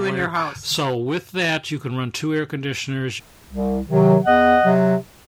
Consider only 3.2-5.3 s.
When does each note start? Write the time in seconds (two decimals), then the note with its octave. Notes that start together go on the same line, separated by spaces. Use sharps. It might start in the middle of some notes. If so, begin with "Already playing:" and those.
3.48 C2
3.86 C3 D#3 F#3
4.24 E2 D#5 F#5
4.63 C3 F#3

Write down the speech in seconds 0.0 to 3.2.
in your house. So with that, you can run two air conditioners.